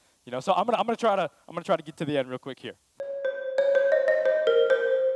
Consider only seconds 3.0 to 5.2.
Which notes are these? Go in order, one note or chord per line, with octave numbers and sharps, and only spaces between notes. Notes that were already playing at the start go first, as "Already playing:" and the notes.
Already playing: C#5
C5
C#5
C5
D#5
D#5
C5
A#4
C5